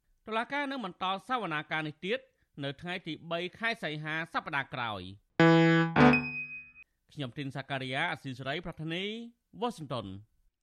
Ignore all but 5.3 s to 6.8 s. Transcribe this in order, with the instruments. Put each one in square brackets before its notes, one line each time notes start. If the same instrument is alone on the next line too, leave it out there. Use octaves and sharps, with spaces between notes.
[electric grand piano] E3
D2 D3 B3
D#7